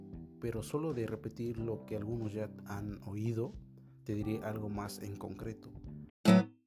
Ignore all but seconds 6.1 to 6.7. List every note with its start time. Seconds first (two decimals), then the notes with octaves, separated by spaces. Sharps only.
6.25 A2 F#3 B3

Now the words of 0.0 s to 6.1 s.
Pero solo de repetir lo que algunos ya han oído, te diré algo más en concreto.